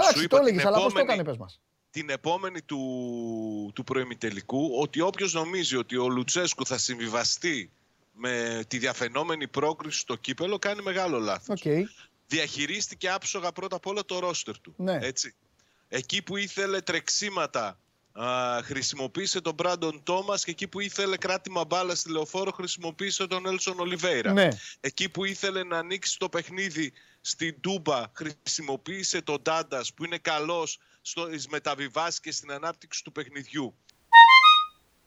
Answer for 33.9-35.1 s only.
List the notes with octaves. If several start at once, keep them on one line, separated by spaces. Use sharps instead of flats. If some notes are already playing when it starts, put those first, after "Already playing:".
A#5
C6
D#6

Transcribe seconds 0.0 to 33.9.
Εντάξει, σου το είπα έλεγες, την αλλά πώς το επόμενη- έκανε, πες μας. την επόμενη του, του προημιτελικού ότι όποιος νομίζει ότι ο Λουτσέσκου θα συμβιβαστεί με τη διαφαινόμενη πρόκριση στο κύπελλο κάνει μεγάλο λάθος. Οκ. Διαχειρίστηκε άψογα πρώτα απ' όλα το ρόστερ του. Ναι. Έτσι. Εκεί που ήθελε τρεξίματα α, χρησιμοποίησε τον Μπράντον Τόμας και εκεί που ήθελε κράτημα μπάλα στη λεωφόρο χρησιμοποίησε τον Νέλσον Ολιβέιρα. Ναι. Εκεί που ήθελε να ανοίξει το παιχνίδι στην Τούμπα χρησιμοποίησε τον Ντάντας που είναι καλός στις μεταβιβάσεις και στην ανάπτυξη του παιχνιδιού.